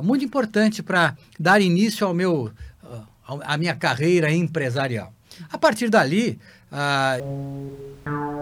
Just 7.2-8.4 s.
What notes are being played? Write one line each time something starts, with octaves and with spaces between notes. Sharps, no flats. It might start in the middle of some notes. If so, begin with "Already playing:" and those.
Already playing: C#3
D3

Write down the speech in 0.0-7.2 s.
muito importante para dar início ao meu, uh, à minha carreira empresarial. A partir dali, uh,